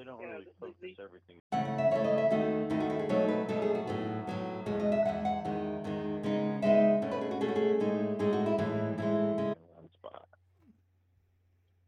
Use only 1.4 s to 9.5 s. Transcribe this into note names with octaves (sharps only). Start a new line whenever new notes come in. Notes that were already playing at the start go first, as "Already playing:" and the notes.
C#3 E3 A3 F#5
F#5
E5
C#3 E3 A3 C#5
D#5
E5
D#2 D#3 A3 D#4 F#4
D#2 D#3 A3 D#4 E4
F#4
E4
G#4
B2 F#3 A3 D#4 C#5
B4
B2 F#3 A3 D#4 A4
G#4
F#4
A2 F#3 B3
A2 F#3 B3
E2 B2 G#3 F#4
D#5
E5
E2 B2 G#3 F#5
F#5
E2 D#3 G#3
E2 D#3 G#3
C#3 G#3 B3 D#4
C#3 G#3 B3 D#4 E5
B2 A3 C#4
B4
G#4
F#4
B2 A3 C#4 G#4
F#4
G#4
A2 G#3 D#4
A2 G#3 D#4 G#4
F#4
E4
A2 E3 G#3 E4
A2 E3 G#3 E4
C#3 G#3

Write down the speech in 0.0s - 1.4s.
don't Yeah, really the- the- focus the- everything